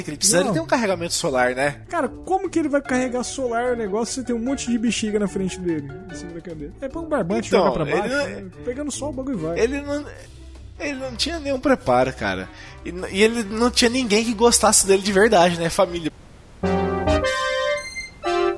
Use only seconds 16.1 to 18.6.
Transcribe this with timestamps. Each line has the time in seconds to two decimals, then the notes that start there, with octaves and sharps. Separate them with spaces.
16.63 F2 F#3 G4
17.06 A#1 E2 D4 G4 D#5
17.22 C5 D5 C6 G6 A6 A#6
17.76 C7
18.22 F4 G4 D5 E6